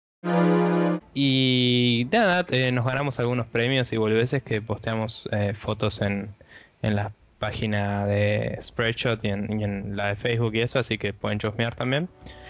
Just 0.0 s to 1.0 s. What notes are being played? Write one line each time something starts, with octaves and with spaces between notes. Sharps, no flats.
F3 D#4 F4 G#4 B4 D5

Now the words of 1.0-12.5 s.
Y nada, eh, nos ganamos algunos premios y boludeces que posteamos eh, fotos en, en la página de Spreadshot y en, y en la de Facebook y eso, así que pueden chusmear también.